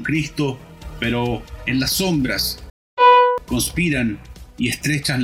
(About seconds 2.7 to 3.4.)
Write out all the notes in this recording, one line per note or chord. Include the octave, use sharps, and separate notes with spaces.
B4